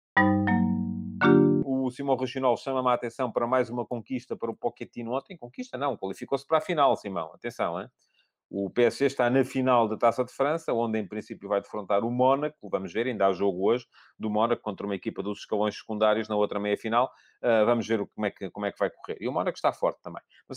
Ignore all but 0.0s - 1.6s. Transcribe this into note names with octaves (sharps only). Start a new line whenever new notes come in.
G2 G3 D#4 C5 A6
F#3 A#3
D3 F#3 A#3 D4 F4 G4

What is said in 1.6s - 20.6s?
o Simão Rochinol chama-me a atenção para mais uma conquista para o Pochettino ontem. Conquista não, qualificou-se para a final, Simão. Atenção, hein? O PSG está na final da Taça de França, onde em princípio vai defrontar o Mónaco. Vamos ver, ainda há jogo hoje do Mónaco contra uma equipa dos escalões secundários na outra meia-final. Uh, vamos ver como é, que, como é que vai correr. E o Mónaco está forte também. Mas